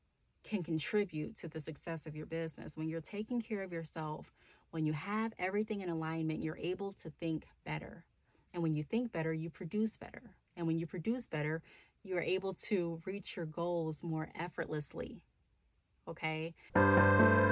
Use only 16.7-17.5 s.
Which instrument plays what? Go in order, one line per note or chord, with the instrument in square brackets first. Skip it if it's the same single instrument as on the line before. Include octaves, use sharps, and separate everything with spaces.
[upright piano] G2 [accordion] C5
[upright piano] G2
A3